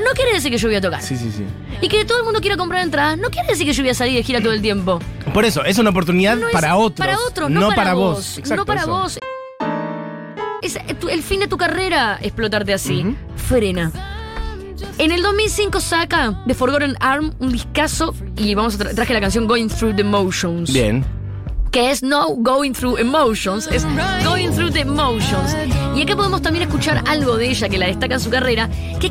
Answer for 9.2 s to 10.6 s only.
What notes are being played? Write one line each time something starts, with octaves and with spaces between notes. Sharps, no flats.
C5
E3 A3 A#3 D4 D#4 A5
G#4 A4 B5